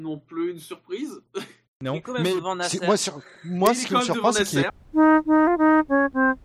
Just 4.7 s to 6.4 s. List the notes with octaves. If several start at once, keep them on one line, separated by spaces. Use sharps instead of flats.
D#4
D#4
F4
D#4
C#4
C4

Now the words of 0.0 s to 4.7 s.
non plus une surprise. Non, quand même mais devant moi, sur- moi ce qui me surprend, c'est qu'il est